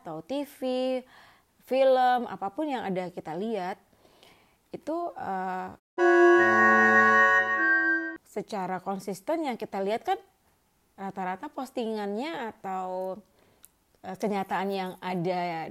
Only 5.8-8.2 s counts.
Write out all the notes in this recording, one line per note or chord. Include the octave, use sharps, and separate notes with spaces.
F4 F#4 C#5 B5
A2 A#6
E4 G6